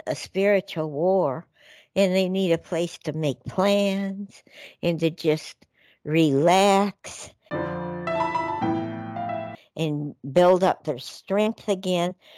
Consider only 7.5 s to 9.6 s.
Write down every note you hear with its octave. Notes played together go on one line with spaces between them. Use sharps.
F2 D3 F3 D5
E5
A5
B5
B5
A5
A2 E3 B3 E4 G5
F5
E5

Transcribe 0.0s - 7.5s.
a spiritual war and they need a place to make plans and to just relax